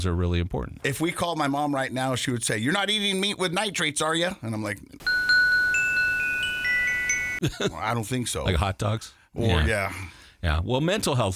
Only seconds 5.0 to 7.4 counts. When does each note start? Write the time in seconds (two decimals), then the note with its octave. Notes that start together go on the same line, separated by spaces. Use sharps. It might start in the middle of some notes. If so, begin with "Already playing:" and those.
5.07 F#6
5.29 F#6
5.52 F#6
5.74 E7
5.97 F#6
6.20 D#7
6.43 F#7
6.65 B6
6.87 C#7
7.09 C#7